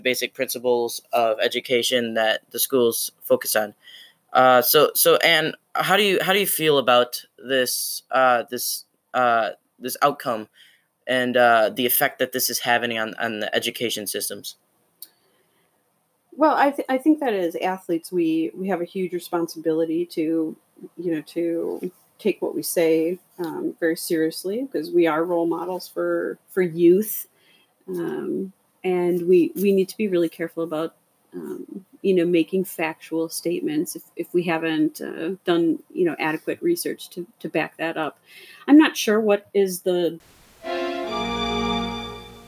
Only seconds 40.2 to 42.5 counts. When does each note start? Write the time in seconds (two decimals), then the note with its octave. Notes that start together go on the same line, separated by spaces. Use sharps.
40.65 C4 C#4 F4 E5
41.07 A#1 F#3 A#3 G#4 D6